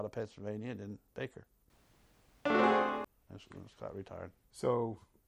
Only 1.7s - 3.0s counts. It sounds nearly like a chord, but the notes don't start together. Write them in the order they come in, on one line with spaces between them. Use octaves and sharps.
D4 A3 F#4 C4 G#4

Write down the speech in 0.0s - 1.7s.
of Pennsylvania, and then Baker.